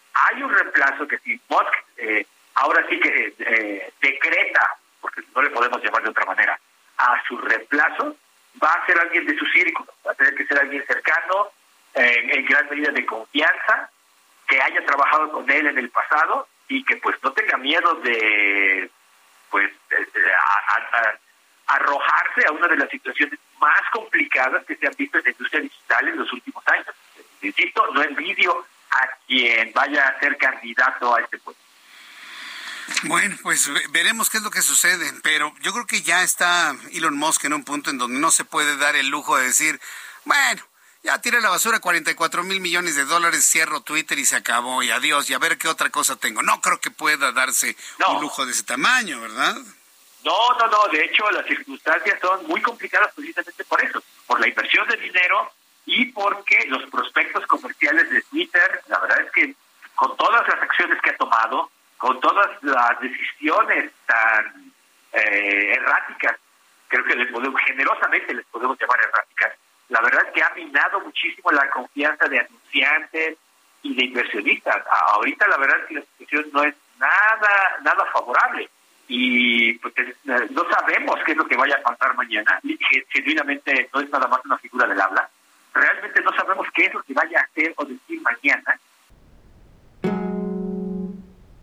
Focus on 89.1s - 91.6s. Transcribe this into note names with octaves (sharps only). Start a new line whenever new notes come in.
F#3 G#3